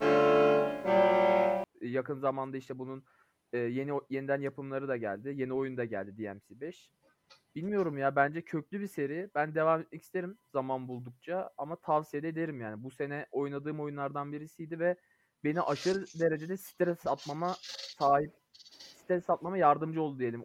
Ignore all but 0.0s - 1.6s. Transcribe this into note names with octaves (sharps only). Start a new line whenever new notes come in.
D3 G3 A3 C#4 F4
A#2 F#3 G3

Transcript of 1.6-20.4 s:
Yakın zamanda işte bunun e, yeni yeniden yapımları da geldi. Yeni oyun da geldi DMC 5. Bilmiyorum ya bence köklü bir seri. Ben devam etmek isterim zaman buldukça ama tavsiye de ederim yani. Bu sene oynadığım oyunlardan birisiydi ve beni aşırı derecede stres atmama sahip stres atmama yardımcı oldu diyelim.